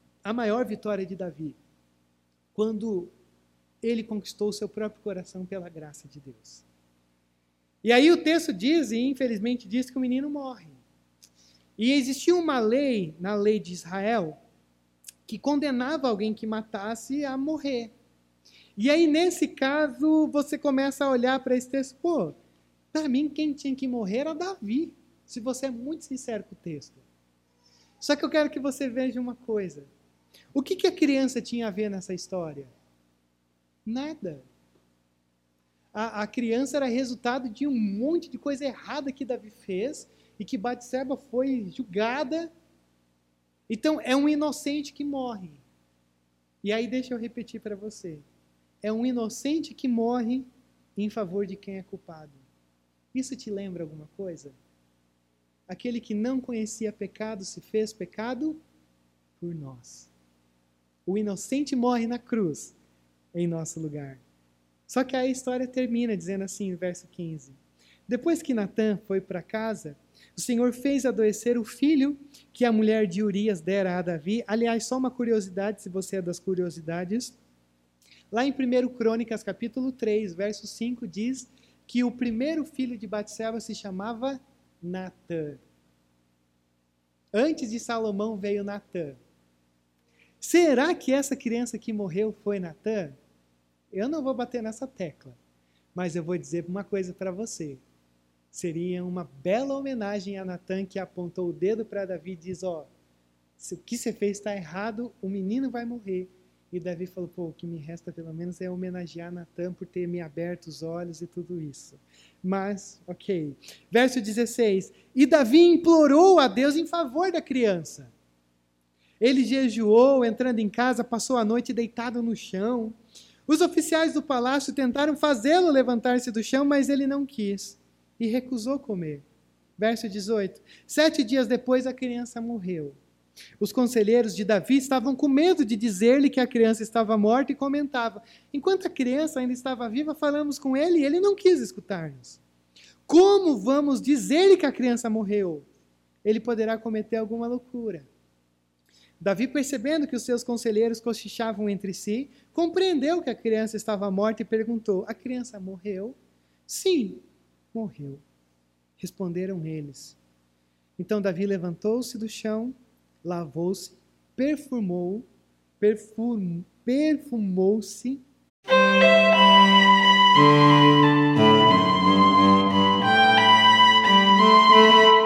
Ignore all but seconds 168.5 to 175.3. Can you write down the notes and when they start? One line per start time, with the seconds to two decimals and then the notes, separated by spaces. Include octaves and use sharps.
168.68 G3 C5
169.01 E5
169.35 G3 B5
170.02 B5
170.36 D3 C6
170.69 B5
171.03 A5
171.37 A2 B5
171.70 F#2 C6
172.04 G2
172.37 G2
172.71 G2 B5
173.05 A2 G5
173.38 B5
174.05 G3 B5
174.38 A3 C6
174.72 A3 B5